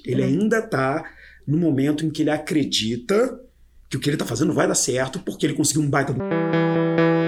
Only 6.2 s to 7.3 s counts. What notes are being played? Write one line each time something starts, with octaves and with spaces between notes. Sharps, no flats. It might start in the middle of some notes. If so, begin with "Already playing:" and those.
Already playing: G3
E3
E3
E3
E3